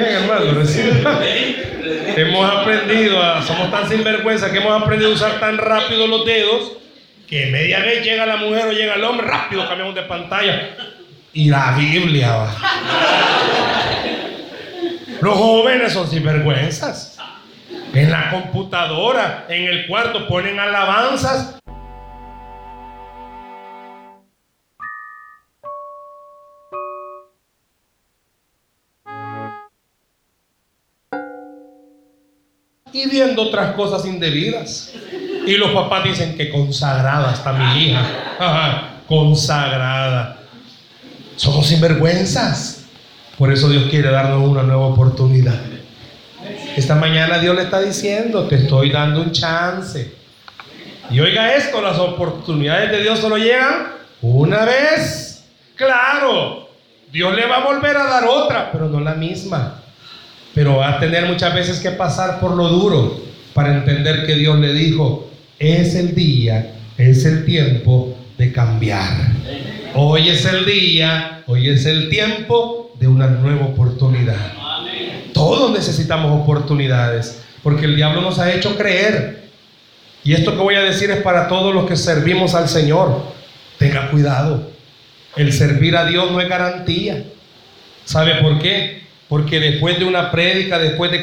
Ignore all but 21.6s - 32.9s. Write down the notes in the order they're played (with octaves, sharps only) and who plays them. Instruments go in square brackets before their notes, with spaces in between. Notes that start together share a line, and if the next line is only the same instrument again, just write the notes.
[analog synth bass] F#1 [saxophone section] G3 B3 [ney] A5
[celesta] D6 D#6 A6 A#6
D5 C#6
F#4 D5 C#6 D#6 D#7
[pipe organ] A2 C#4 [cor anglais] G#4
[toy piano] D4 B4 C5 E5 F#5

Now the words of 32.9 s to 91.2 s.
y viendo otras cosas indebidas. Y los papás dicen que consagrada está mi hija. consagrada. Somos sinvergüenzas. Por eso Dios quiere darnos una nueva oportunidad. Esta mañana Dios le está diciendo, te estoy dando un chance. Y oiga esto, las oportunidades de Dios solo llegan una vez. Claro, Dios le va a volver a dar otra, pero no la misma. Pero va a tener muchas veces que pasar por lo duro para entender que Dios le dijo, es el día, es el tiempo de cambiar. Hoy es el día, hoy es el tiempo de una nueva oportunidad. Todos necesitamos oportunidades, porque el diablo nos ha hecho creer. Y esto que voy a decir es para todos los que servimos al Señor. Tenga cuidado. El servir a Dios no es garantía. ¿Sabe por qué? Porque después de una prédica, después de